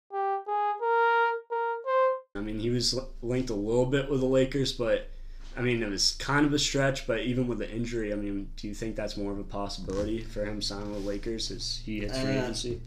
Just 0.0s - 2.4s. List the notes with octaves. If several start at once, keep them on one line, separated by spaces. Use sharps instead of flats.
G4
G#4
A#4
A#4
C5